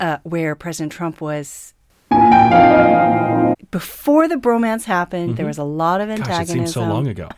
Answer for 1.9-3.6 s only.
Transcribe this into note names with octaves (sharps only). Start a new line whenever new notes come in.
A#2 G#5
G5
F3 C4 D#4 F5
D#5
A#2
F3 C4 D#4